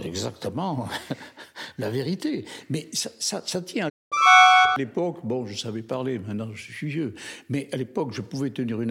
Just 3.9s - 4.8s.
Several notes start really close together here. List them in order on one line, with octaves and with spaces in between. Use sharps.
D6 E6 C#6 F#5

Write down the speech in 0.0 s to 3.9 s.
exactement la vérité. Mais ça tient à